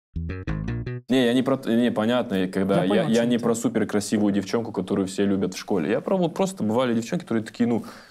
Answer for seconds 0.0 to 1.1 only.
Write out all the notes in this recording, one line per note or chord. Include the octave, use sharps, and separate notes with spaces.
E2
F#2
G#1 G#2
A#1 A#2
B2